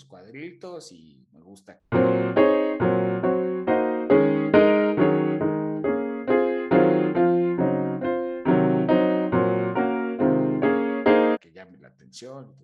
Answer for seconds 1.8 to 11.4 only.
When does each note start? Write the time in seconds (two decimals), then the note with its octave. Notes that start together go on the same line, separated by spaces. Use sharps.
1.92 A#2 F#3 C4
2.36 C4 D#4 G#4 C#5
2.80 A#2 F#3 C4
3.23 F#3 C4 F#4 C#5
3.67 A#3 D#4 F#4 C5 D#5
4.10 D#3 G#3 C#4 G#4
4.54 G#3 D#4 A#4 D#5
4.97 D#3 F#3 C#4 G#4 C#5
5.41 D#3 G#3 D#4
5.84 A#3 C#4 G#4
6.27 C4 F4 G#4
6.71 D#3 F#3 C4 F4 G#4
7.15 F3 C4 F4
7.58 C#3 F#3 C4 D#4
8.01 C4 F4 C5
8.45 C3 D#3 F#3
8.89 F#3 C4 D#4
9.32 A#2 F#3 C4
9.75 A#3 C#4 F#4 A#4
10.19 C3 D#3 G#3 C4 F4
10.62 A#3 C#4 G#4 C#5
11.06 A#3 D#4 G#4 C5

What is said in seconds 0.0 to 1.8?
cuadritos y me gusta